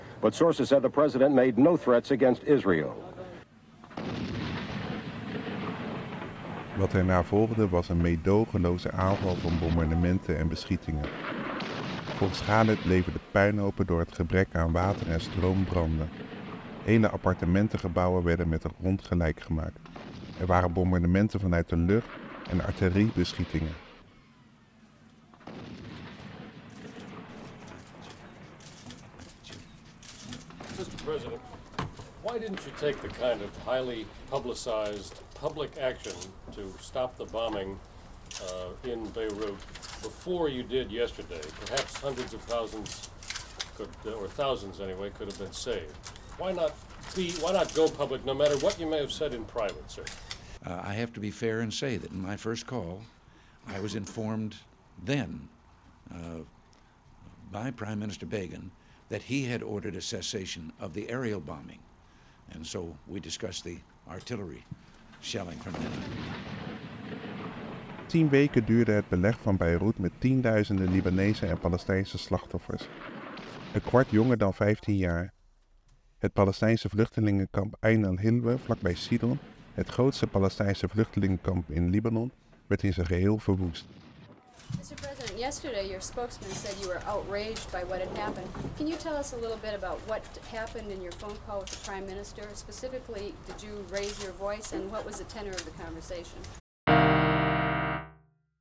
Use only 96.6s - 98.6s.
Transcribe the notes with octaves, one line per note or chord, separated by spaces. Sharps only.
C2 D#3 F5